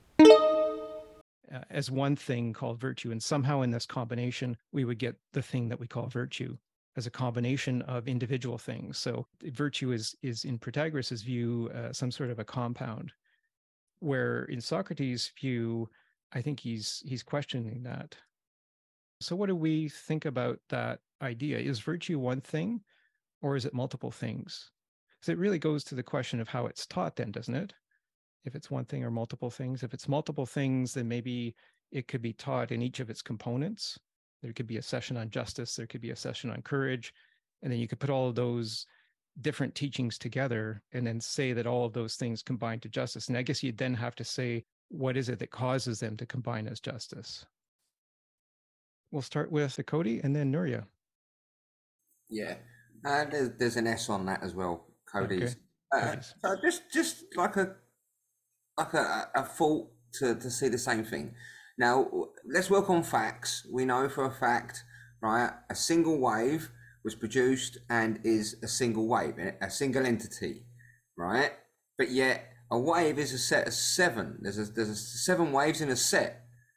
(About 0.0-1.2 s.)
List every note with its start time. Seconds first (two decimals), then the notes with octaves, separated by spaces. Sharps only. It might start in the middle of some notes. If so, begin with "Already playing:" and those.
0.19 D#4
0.25 A4
0.30 D#5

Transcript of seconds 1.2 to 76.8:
uh, as one thing called virtue. And somehow in this combination, we would get the thing that we call virtue as a combination of individual things. So virtue is, is in Protagoras' view, uh, some sort of a compound where in Socrates' view, I think he's he's questioning that. So what do we think about that idea? Is virtue one thing or is it multiple things? So it really goes to the question of how it's taught then, doesn't it? If it's one thing or multiple things. If it's multiple things, then maybe it could be taught in each of its components. There could be a session on justice, there could be a session on courage, and then you could put all of those different teachings together and then say that all of those things combine to justice. And I guess you'd then have to say, what is it that causes them to combine as justice? We'll start with Cody and then Nuria. Yeah, uh, there's, there's an S on that as well, Cody's. Okay. Uh, so just just like a like a, a thought to, to see the same thing. Now let's work on facts. We know for a fact, right? A single wave was produced and is a single wave, eh, a single entity, right? But yet a wave is a set of seven. There's a, there's a seven waves in a set,